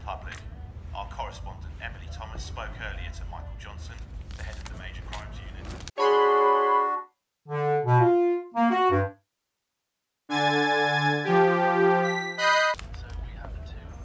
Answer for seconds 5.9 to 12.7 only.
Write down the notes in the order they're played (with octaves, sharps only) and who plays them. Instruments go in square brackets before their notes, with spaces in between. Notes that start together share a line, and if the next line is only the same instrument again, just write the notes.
[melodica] D4 F#4 [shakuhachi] G#4 [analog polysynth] C#5 B5 C6
[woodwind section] D3
B2
F4
A#3
F#4
G2
[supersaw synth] D3 G#5 G#6 A6
F3 G4
B6
D#5 B5 D#6 F#6 G6 C7